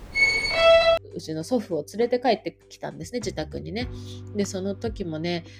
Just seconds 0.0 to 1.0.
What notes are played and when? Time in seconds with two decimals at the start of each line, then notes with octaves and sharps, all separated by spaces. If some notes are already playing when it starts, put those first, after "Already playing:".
0.17 C#7
0.53 E5